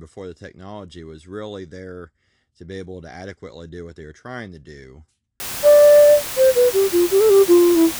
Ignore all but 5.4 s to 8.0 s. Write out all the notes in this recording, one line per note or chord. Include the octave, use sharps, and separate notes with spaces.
D5
C5
B4
G4
F4
G4
A4
G4
F4
E4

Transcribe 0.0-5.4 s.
before the technology was really there to be able to adequately do what they were trying to do